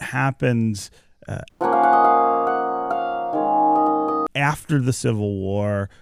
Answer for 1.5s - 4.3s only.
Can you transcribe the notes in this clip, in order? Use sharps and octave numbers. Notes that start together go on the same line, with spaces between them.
F3 A#3 C#4 F#5
F5
F#5
D#5
F5
F#5
F5
D#3 G#3 C#4
D#5
D#5
D#5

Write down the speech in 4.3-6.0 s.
after the Civil War,